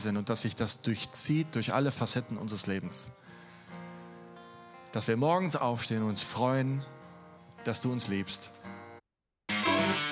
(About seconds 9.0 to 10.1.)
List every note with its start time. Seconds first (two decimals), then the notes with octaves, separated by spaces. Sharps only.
9.50 G#2
9.64 G2 E4 C5 C#5 D7
9.79 D3 F#3
9.95 D3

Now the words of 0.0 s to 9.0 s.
sind und dass sich das durchzieht durch alle Facetten unseres Lebens. Dass wir morgens aufstehen und uns freuen, dass du uns liebst.